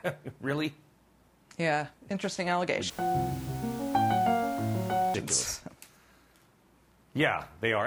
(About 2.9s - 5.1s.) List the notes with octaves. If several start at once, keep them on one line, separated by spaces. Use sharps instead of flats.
F3 F#5
C2
C2
C3
A#3
C#4
A2 G5
F#3 F#5
A#3 F5
C#4
A2
F#3
F#3 F#5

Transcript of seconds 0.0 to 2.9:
really? Yeah, interesting allegations.